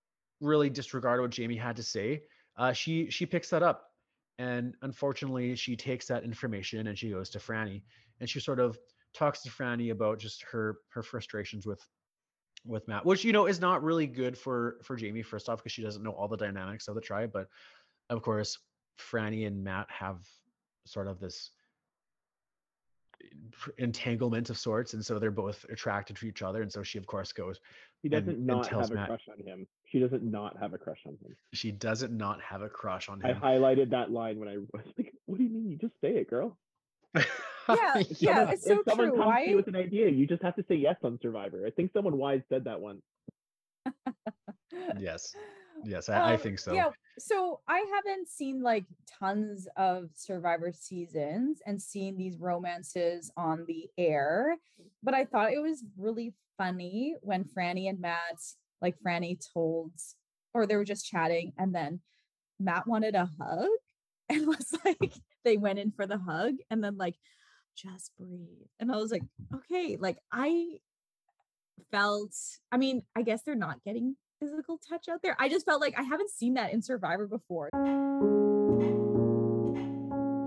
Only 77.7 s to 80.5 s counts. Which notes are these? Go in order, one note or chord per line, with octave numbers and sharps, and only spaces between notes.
C#4
G#3
A#2
A#2
C#4
C#4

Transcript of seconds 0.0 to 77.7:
really disregard what Jaime had to say, uh, she she picks that up, and unfortunately, she takes that information and she goes to Frannie, and she sort of talks to Frannie about just her her frustrations with with Matt, which you know is not really good for for Jaime first off because she doesn't know all the dynamics of the tribe, but of course, Frannie and Matt have sort of this entanglement of sorts, and so they're both attracted to each other. And so she, of course, goes. He doesn't and, not and have a Matt, crush on him. She doesn't not have a crush on him. She doesn't not have a crush on him. I highlighted that line when I was like, "What do you mean? You just say it, girl." yeah, yeah, it's so if someone true. Comes Why? To you with an idea, you just have to say yes on Survivor. I think someone wise said that once. yes. Yes, I, um, I, think so. Yeah. So I haven't seen like tons of Survivor seasons and seen these romances on the air, but I thought it was really funny when Frannie and Matt, like Frannie told, or they were just chatting, and then Matt wanted a hug and was like, they went in for the hug, and then like, just breathe. And I was like, okay, like I felt, I mean, I guess they're not getting physical touch out there. I just felt like I haven't seen that in Survivor before.